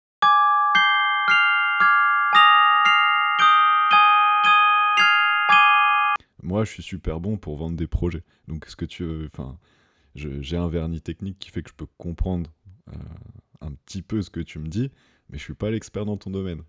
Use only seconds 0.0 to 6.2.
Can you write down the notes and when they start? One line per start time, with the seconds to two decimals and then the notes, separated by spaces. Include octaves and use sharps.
0.22 G#5 D6 G#6
0.75 G6 C7 G7
1.28 F6 C7 F7
1.80 D6 F6 G#6
2.33 G#5 D#6 A#6 F7
2.85 F6 C7 F7
3.39 D#6 G6 D7 G7
3.91 G#5 D#6 G#6 D#7 G7
4.44 D#6 G#6 D#7 G7
4.97 F6 G#6 C7 F7
5.49 G#5 D6 G#6 D#7 G7